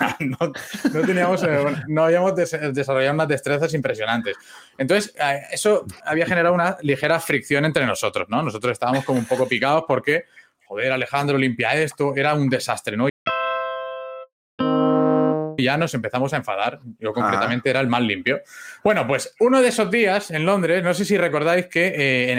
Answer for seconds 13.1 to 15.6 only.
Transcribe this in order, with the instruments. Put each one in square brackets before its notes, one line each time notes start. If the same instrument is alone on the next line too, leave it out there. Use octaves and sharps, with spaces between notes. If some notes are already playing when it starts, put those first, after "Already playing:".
[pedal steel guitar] C5 E5
[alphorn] D#3 [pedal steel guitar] C4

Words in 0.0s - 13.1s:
no, teníamos, eh, no habíamos desarrollado unas destrezas impresionantes. Entonces, eh, eso había generado una ligera fricción entre nosotros, ¿no? Nosotros estábamos como un poco picados porque joder, Alejandro, limpia esto, era un desastre, ¿no?